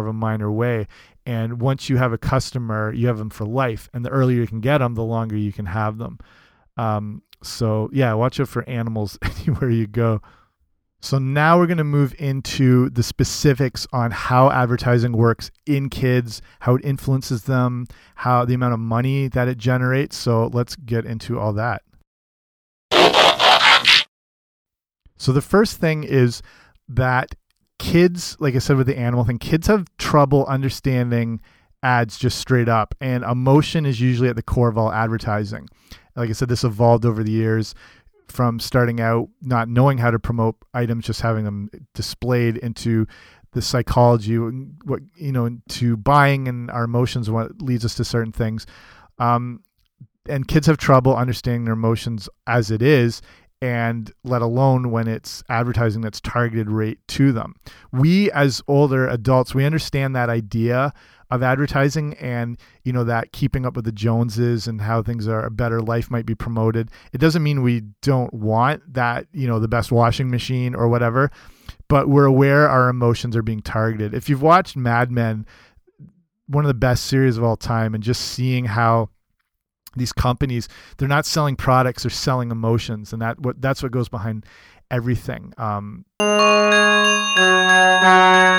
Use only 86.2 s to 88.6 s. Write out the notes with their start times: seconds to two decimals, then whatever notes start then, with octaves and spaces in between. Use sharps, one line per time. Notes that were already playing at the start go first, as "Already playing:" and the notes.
Already playing: G#3 F7
86.39 C#6
86.72 G#6
87.04 F7
87.36 F#3 G#6
87.69 G#6
88.01 F#3 G#6
88.34 G#6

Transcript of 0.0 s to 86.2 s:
of a minor way. And once you have a customer, you have them for life. And the earlier you can get them, the longer you can have them. Um, so, yeah, watch out for animals anywhere you go. So, now we're going to move into the specifics on how advertising works in kids, how it influences them, how the amount of money that it generates. So, let's get into all that. So, the first thing is that kids, like I said with the animal thing, kids have trouble understanding ads just straight up, and emotion is usually at the core of all advertising. Like I said, this evolved over the years from starting out not knowing how to promote items, just having them displayed into the psychology, what you know, to buying and our emotions, what leads us to certain things. Um, and kids have trouble understanding their emotions as it is and let alone when it's advertising that's targeted right to them. We as older adults, we understand that idea of advertising and you know that keeping up with the Joneses and how things are a better life might be promoted. It doesn't mean we don't want that, you know, the best washing machine or whatever, but we're aware our emotions are being targeted. If you've watched Mad Men, one of the best series of all time and just seeing how these companies they're not selling products they're selling emotions and that what that's what goes behind everything um,